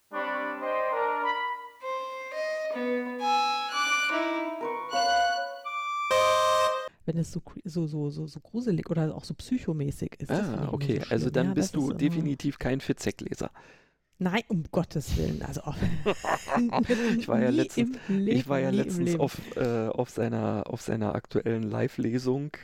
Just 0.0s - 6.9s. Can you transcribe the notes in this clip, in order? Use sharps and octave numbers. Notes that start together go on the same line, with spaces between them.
G3 C4 D4 C#5 B5 C#6
C5 D5 D#5 G5 C6
D4 A#4
B5
C5
D#5
B3
G#5 E6
D6 F#6
D#4 E4
A#4 B4 C#6
B4 C#5 F5 F#6
D6
C5 D#5